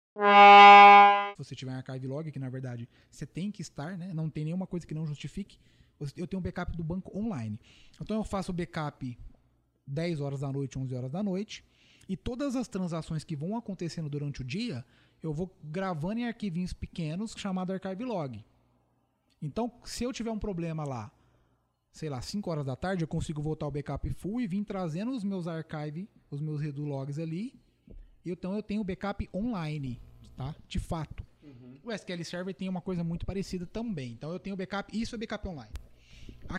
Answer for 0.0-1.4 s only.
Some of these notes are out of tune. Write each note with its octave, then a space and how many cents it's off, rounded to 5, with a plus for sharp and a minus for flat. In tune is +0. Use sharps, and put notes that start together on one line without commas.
G#3 -45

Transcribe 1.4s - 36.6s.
você tiver um archive log, que na verdade você tem que estar, né? Não tem nenhuma coisa que não justifique. Eu tenho um backup do banco online. Então eu faço o backup 10 horas da noite, 11 horas da noite, e todas as transações que vão acontecendo durante o dia, eu vou gravando em arquivinhos pequenos chamado archive log. Então, se eu tiver um problema lá, sei lá, 5 horas da tarde, eu consigo voltar o backup full e vir trazendo os meus archive, os meus redo logs ali. Então eu tenho o backup online, tá? De fato. O SQL Server tem uma coisa muito parecida também. Então eu tenho backup, isso é backup online. A